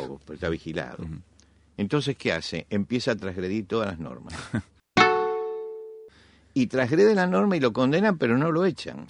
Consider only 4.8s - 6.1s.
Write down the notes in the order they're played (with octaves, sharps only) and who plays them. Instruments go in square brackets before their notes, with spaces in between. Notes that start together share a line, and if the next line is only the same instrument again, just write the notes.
[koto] F#4 A4